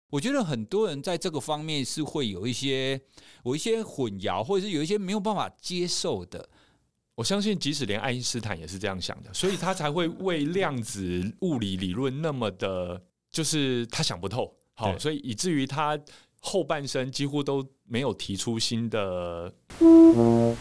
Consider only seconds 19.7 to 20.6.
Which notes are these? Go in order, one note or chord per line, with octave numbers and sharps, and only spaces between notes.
E4
A#2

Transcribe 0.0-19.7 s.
我觉得很多人在这个方面是会有一些有一些混淆，或者是有一些没有办法接受的。我相信，即使连爱因斯坦也是这样想的，所以他才会为量子物理理论那么的，就是他想不透。好，所以以至于他后半生几乎都没有提出新的。